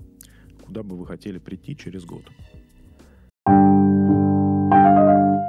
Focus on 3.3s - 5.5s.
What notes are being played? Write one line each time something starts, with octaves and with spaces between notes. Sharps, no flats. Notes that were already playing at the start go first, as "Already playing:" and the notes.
G2 D3 G5
G2 D3
G2 D3 G5
F5
D#5
F5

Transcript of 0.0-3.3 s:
Куда бы вы хотели прийти через год.